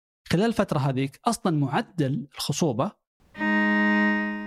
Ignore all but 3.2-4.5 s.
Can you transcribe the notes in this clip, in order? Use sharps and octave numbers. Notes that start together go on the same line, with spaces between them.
G#3 D#4